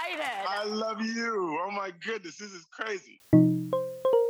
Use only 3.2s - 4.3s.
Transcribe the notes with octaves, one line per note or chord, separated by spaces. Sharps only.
C3 F3 D#4
C5
C5
A#4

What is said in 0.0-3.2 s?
I love you. Oh my goodness, this is crazy.